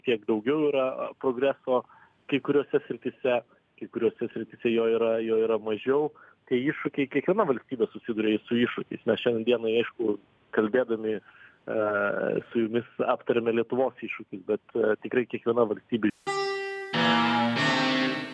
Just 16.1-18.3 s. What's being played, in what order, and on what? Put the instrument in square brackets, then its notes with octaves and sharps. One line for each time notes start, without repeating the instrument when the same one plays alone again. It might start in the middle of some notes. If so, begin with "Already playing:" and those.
[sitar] G4
[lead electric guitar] A#2 [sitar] E3 A#3
[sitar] D#2 A3 D4 [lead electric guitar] C3 C4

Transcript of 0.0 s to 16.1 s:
tiek daugiau yra progreso kai kuriuose srityse, kai kuriuose srityse jo yra, jo yra mažiau. Tie iššūkiai, kiekviena valstybė susiduria su iššūkiais. Mes šiandieną, aišku, kalbėdami su jumis aptarėme Lietuvos iššūkius, bet tikrai kiekviena valstybė